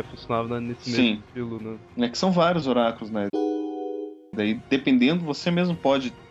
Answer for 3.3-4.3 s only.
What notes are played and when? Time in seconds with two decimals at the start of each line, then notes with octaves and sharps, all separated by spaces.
3.33 D#4 G4 G#4 B4 F#5